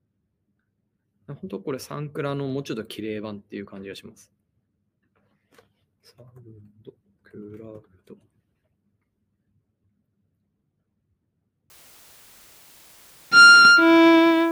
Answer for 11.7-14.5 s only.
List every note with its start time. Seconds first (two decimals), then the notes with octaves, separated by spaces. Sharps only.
13.34 F6
13.80 E4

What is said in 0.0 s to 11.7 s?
本当これサンクラのもうちょっと綺麗版っていう感じがします。サウンドクラウド。